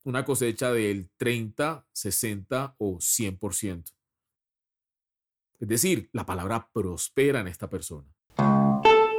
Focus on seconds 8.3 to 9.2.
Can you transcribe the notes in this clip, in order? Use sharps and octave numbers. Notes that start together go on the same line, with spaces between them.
C#2
A4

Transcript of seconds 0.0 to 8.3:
una cosecha del 30, 60 o 100%. Es decir, la palabra prospera en esta persona.